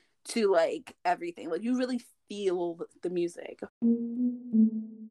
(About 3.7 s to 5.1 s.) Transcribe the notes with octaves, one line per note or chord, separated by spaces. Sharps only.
A#3
B3
A3